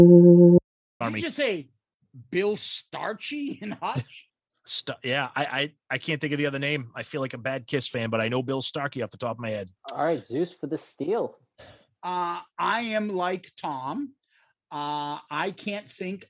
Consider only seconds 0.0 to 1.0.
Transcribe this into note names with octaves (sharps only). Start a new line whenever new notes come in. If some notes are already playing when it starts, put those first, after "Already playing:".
Already playing: F3